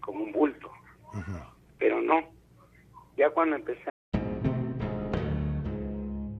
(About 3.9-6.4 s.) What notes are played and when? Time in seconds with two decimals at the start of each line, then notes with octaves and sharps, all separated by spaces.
4.13 A#1 G#2 B2
4.44 B2 D#3 A3 C4
4.79 D#1 D2 G#2
5.16 D2 D#3 F#3 A3
5.64 C#2 G#2